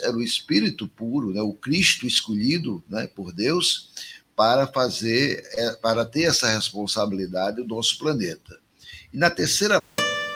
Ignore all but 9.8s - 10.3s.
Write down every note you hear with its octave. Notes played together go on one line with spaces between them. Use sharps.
D5